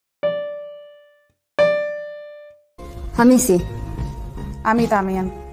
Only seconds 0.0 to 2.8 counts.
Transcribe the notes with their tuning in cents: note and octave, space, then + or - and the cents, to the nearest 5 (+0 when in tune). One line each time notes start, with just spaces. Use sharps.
D5 -5
D5 +10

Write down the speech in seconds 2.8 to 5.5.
A mí sí. A mí también.